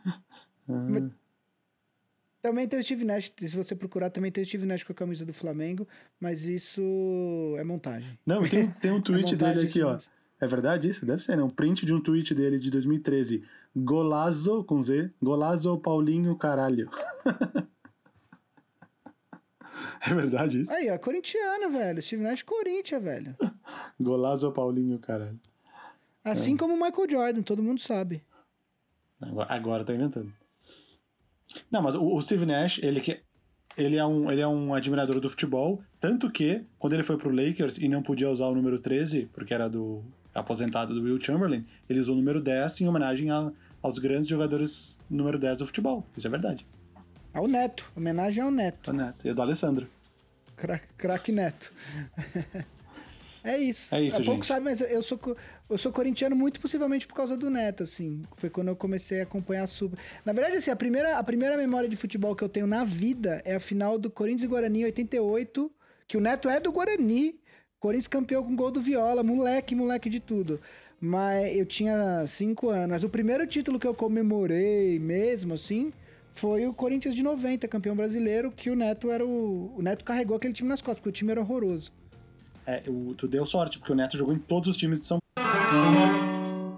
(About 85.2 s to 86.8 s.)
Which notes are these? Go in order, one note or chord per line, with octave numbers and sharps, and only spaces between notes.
B3
A3
G3
A3
D3
E3
F#3
G3
F#3